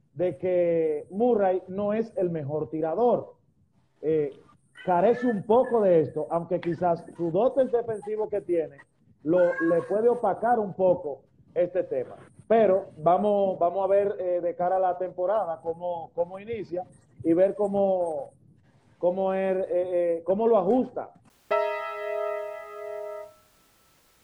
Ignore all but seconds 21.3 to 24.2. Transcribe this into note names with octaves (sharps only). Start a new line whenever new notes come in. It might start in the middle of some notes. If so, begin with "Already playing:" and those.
G#4 D#5 E5 A#5 E6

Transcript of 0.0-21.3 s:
de que Murray no es el mejor tirador. Eh, carece un poco de esto, aunque quizás su dote defensivo que tiene lo, le puede opacar un poco este tema. Pero vamos, vamos a ver eh, de cara a la temporada cómo, cómo inicia y ver cómo, cómo, er, eh, eh, cómo lo ajusta